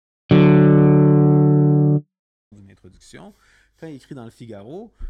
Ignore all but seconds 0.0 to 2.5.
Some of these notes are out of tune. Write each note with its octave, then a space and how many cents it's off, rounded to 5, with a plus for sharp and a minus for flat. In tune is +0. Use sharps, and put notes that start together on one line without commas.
D3 +10 F#3 +0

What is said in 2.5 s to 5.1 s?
d'une introduction. Quand il écrit dans le Figaro,